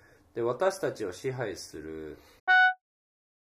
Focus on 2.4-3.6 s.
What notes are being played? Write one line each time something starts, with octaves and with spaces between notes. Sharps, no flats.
F#5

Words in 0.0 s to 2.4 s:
で私たちを支配する